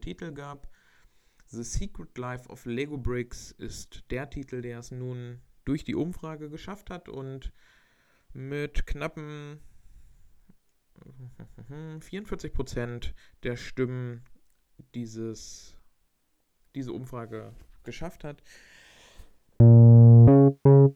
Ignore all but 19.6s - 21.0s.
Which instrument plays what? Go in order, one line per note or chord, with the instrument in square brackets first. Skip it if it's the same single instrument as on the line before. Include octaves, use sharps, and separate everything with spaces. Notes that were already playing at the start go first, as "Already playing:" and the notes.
Already playing: [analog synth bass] A#2
C#3
C#3